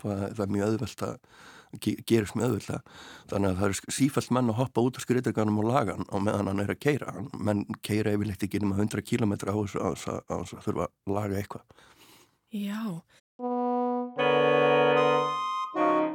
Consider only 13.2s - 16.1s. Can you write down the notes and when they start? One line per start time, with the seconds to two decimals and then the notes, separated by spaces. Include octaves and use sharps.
13.41 B3
14.18 D3 B3 A#4 C#5
14.96 C6 D#6
15.75 C#3 F3 D#4 F#4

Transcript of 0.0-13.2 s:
það er mjög öðvöld að gerist mjög öðvöld þannig að það er sífælt menn að hoppa út af skriðrikanum og lagan á meðan hann er að keira menn keira yfirleitt ekki um 100 km á þess að þurfa að laga eitthvað. Já,